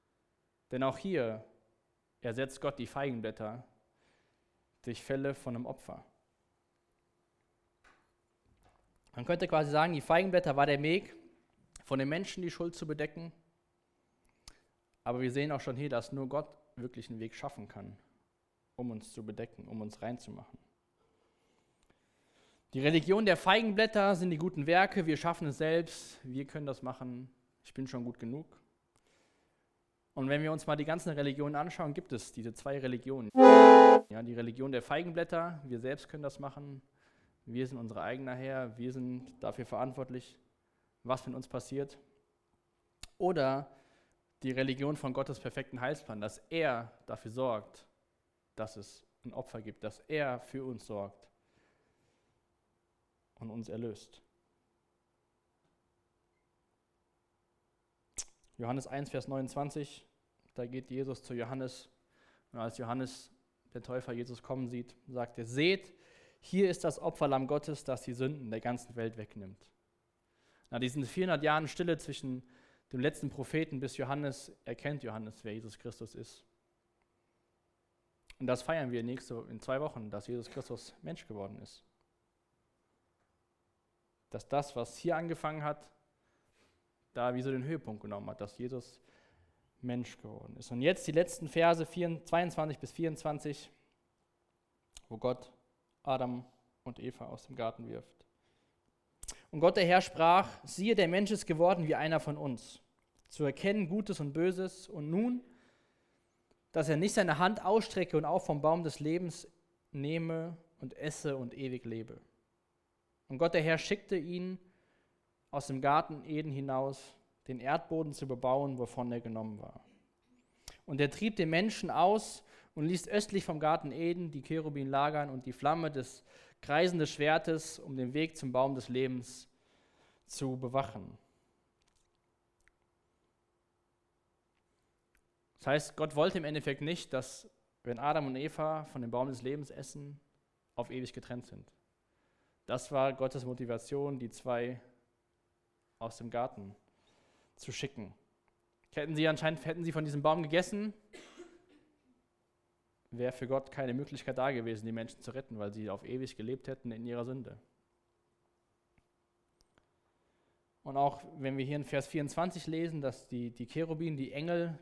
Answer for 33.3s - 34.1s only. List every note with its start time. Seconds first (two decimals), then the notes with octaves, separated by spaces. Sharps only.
33.37 C4
33.40 G#4
33.43 B4
33.46 A3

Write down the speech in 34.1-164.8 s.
Ja? Die Religion der Feigenblätter, wir selbst können das machen, wir sind unsere eigener Herr, wir sind dafür verantwortlich, was mit uns passiert. Oder die Religion von Gottes perfekten Heilsplan, dass er dafür sorgt, dass es ein Opfer gibt, dass er für uns sorgt und uns erlöst. Johannes 1, Vers 29, da geht Jesus zu Johannes und als Johannes, der Täufer, Jesus kommen sieht, sagt er, seht, hier ist das Opferlamm Gottes, das die Sünden der ganzen Welt wegnimmt. Nach diesen 400 Jahren Stille zwischen dem letzten Propheten bis Johannes erkennt Johannes, wer Jesus Christus ist. Und das feiern wir nächste, in zwei Wochen, dass Jesus Christus Mensch geworden ist. Dass das, was hier angefangen hat, da wie so den Höhepunkt genommen hat, dass Jesus Mensch geworden ist. Und jetzt die letzten Verse 22 bis 24, wo Gott Adam und Eva aus dem Garten wirft. Und Gott der Herr sprach, siehe, der Mensch ist geworden wie einer von uns, zu erkennen Gutes und Böses. Und nun, dass er nicht seine Hand ausstrecke und auch vom Baum des Lebens nehme und esse und ewig lebe. Und Gott der Herr schickte ihn aus dem Garten Eden hinaus, den Erdboden zu bebauen, wovon er genommen war. Und er trieb den Menschen aus und ließ östlich vom Garten Eden die Cherubin lagern und die Flamme des kreisenden Schwertes, um den Weg zum Baum des Lebens zu bewachen. Das heißt, Gott wollte im Endeffekt nicht, dass, wenn Adam und Eva von dem Baum des Lebens essen, auf ewig getrennt sind. Das war Gottes Motivation, die zwei aus dem Garten zu schicken. Hätten sie anscheinend hätten sie von diesem Baum gegessen, wäre für Gott keine Möglichkeit da gewesen, die Menschen zu retten, weil sie auf ewig gelebt hätten in ihrer Sünde. Und auch wenn wir hier in Vers 24 lesen, dass die, die Cherubin, die Engel